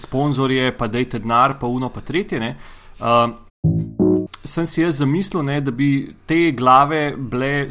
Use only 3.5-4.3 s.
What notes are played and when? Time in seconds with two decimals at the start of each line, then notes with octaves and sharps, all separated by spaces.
3.64 A1
3.99 G#2 F#3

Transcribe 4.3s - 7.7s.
sem si jaz zamislil, ne, da bi te glave bile